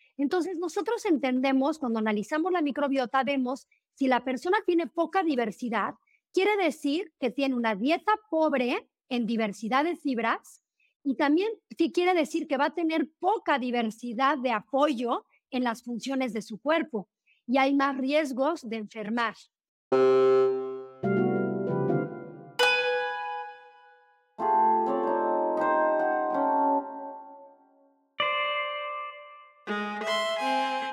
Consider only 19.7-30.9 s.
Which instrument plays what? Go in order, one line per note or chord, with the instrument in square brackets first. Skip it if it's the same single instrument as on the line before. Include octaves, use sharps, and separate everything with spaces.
[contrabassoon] C3
[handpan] C3 G3 A3 F#4 F5
A3 B3 E4 F#4
G3
C#3 F3 G4 B4
D3 D#3 B3 F4 F5
[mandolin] B4 G#5
[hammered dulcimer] A3 F4 G4 G#4
C4 C#5 D5
D#4 C5
D#4 G4 C5
F#5
C#4 D4 G4
[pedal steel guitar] C5 D5
[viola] G#3
E5 C6
C4 G#5